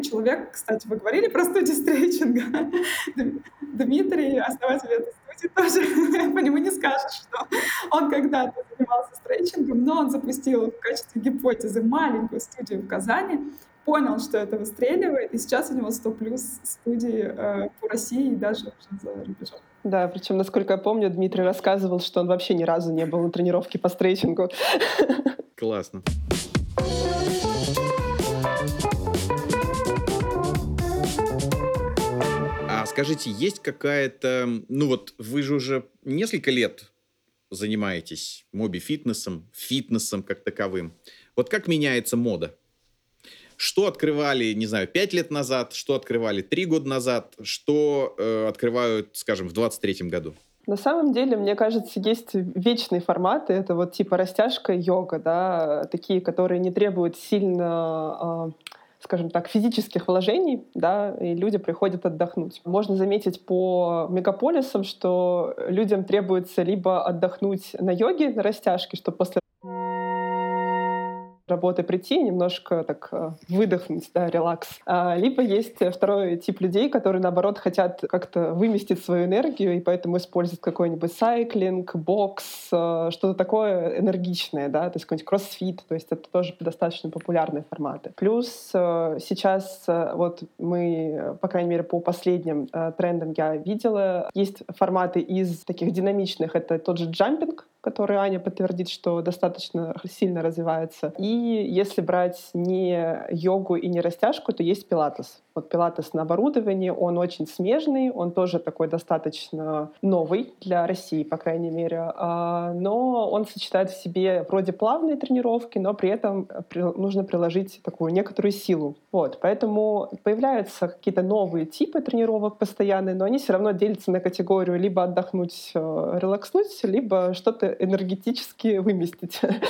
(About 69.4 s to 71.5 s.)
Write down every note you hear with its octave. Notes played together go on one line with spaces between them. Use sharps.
F#3 B4 F5 A#5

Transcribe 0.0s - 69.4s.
Человек, кстати, вы говорили про студию стретчинга. Дмитрий, основатель этой студии, тоже по нему не скажешь, что он когда-то занимался стретчингом, но он запустил в качестве гипотезы маленькую студию в Казани, понял, что это выстреливает, и сейчас у него 100 плюс студии э, по России и даже уже за рубежом. Да, причем, насколько я помню, Дмитрий рассказывал, что он вообще ни разу не был на тренировке по стрейчингу. Классно. А скажите, есть какая-то... Ну вот вы же уже несколько лет занимаетесь моби-фитнесом, фитнесом как таковым. Вот как меняется мода? Что открывали, не знаю, пять лет назад, что открывали три года назад, что э, открывают, скажем, в 23 году? На самом деле, мне кажется, есть вечные форматы. Это вот типа растяжка, йога, да, такие, которые не требуют сильно э, скажем так, физических вложений, да, и люди приходят отдохнуть. Можно заметить по мегаполисам, что людям требуется либо отдохнуть на йоге, на растяжке, чтобы после